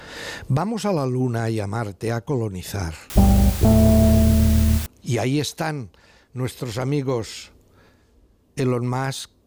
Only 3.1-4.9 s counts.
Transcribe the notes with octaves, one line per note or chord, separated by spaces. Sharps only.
E1 B1 A2 G3
D#1 A2 A3